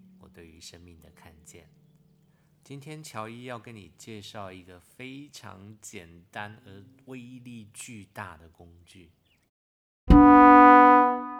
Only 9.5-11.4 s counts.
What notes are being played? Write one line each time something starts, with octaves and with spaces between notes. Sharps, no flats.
B3 D4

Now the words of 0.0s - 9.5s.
我对于生命的看见。今天乔伊要跟你介绍一个非常简单而威力巨大的工具。